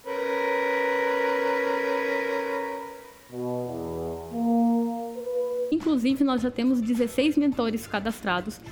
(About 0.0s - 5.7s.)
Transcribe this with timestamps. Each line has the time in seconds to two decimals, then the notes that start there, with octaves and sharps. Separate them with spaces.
0.06 C#4 A#4 B4
3.32 B2
3.67 E2
4.32 A#3
5.17 B4